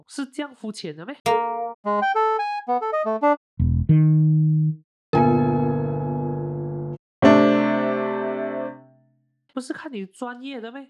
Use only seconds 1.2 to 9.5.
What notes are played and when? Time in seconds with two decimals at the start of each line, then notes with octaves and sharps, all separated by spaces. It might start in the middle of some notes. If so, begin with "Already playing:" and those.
1.26 A#3
1.85 G#3
2.02 G5
2.15 A4
2.39 G#5
2.68 B3
2.81 A4
2.93 D#5
3.05 A3
3.22 D4
3.59 E1
3.89 D#3
5.13 G1 A#2 B3 A#4 G#5
7.22 C3 A3 C4 D4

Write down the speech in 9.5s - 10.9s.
不是看你专业的咩？